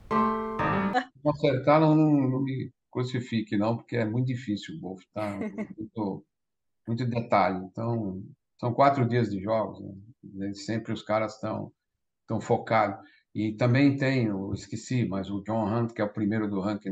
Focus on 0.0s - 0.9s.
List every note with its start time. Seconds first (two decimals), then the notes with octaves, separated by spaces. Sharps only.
0.11 A3 G4 C6
0.59 G#1 D4 D#4
0.73 G3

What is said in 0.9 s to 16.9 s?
não acertar, não, não, não me crucifique, não, porque é muito difícil o golfe, tá? Muito, muito detalhe. Então, são quatro dias de jogos, né? Sempre os caras estão estão focados. E também tem, eu esqueci, mas o John Hunt, que é o primeiro do ranking